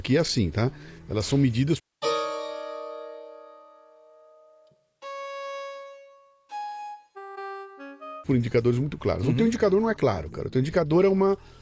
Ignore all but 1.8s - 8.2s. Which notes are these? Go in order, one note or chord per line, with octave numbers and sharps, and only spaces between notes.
D#4 A#4 C#5 D5 A5
C#5
G#5
G4
G4
C#4
D#5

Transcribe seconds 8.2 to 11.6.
por indicadores muito claros. O teu indicador não é claro, cara. O teu indicador é uma